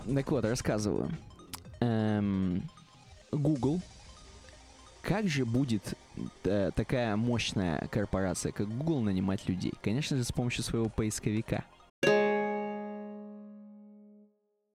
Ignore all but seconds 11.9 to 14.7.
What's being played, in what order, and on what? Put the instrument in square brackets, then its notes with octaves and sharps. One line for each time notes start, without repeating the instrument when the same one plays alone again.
[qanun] G#3 C#5